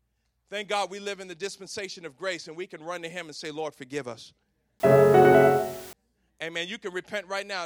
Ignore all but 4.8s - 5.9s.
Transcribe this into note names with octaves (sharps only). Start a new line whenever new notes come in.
F#2 C#3 A3 C#4 E5
F#4 F#5
F#4 F#5
E5